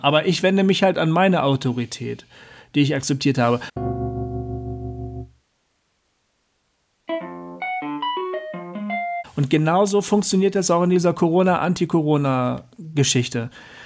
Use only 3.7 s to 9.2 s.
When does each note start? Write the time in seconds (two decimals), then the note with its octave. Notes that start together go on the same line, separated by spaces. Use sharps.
3.76 C#2 A#2 C4 F#4 F5
7.09 E4
7.21 F2
7.62 F#5
7.82 D3
8.02 B5
8.17 F#4
8.34 D#5
8.54 F3
8.75 G#3
8.90 F5